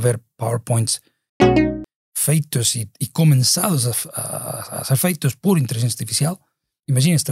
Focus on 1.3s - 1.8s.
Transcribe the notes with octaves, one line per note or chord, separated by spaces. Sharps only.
B1 B2 G#3 C#4 F#4
D#4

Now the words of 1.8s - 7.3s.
feitos e, e começados a, a, a, ser feitos por inteligência artificial. Imagina se